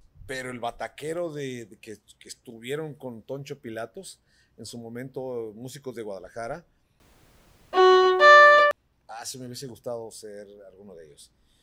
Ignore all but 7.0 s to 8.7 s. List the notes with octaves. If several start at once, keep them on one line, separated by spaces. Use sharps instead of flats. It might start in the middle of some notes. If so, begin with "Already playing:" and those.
F#4
D5